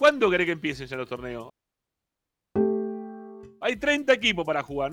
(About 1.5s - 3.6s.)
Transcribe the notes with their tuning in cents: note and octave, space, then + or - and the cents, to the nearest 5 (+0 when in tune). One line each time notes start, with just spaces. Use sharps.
A3 +0 G4 +0